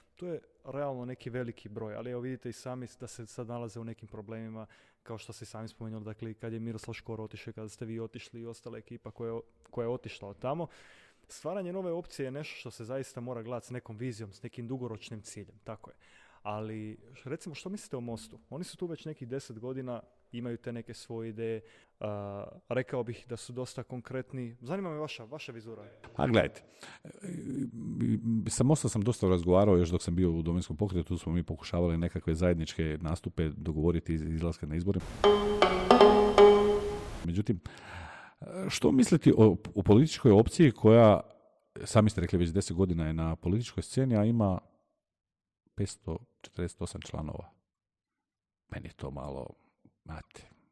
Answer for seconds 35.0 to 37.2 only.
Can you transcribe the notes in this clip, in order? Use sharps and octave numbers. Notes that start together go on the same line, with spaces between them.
G#3
F#3
B3
G#3
G#3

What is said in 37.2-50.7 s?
Međutim, što misliti o, o političkoj opciji koja sami ste rekli, već 10 godina je na političkoj sceni, a ima 548 članova. Meni je to malo, mate,